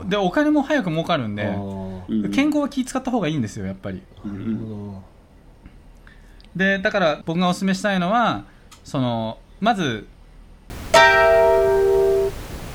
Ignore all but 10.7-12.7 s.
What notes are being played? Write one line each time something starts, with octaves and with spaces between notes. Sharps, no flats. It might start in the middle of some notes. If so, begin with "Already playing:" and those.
G4 A#4 E5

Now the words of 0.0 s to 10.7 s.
でお金も早く儲かるんあでー。うん。健康は気使った方がいいんですよやっぱり。なるんほでだから僕がお勧めしたいのはそのまず